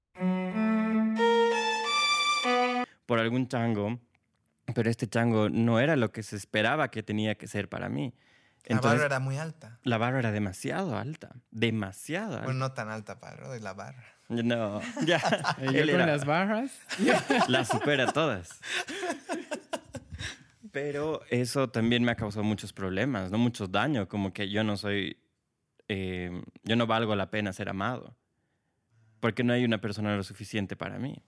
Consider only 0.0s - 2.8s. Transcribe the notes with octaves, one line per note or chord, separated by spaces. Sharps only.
F#3
A3
A#4
A5
D6
B3